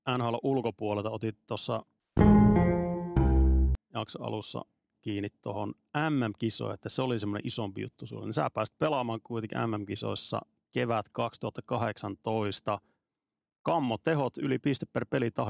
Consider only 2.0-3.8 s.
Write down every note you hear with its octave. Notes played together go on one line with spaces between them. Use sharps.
E1 A1 G#3
F3
C2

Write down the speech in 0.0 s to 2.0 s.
NHL ulkopuolelta. Otit tuossa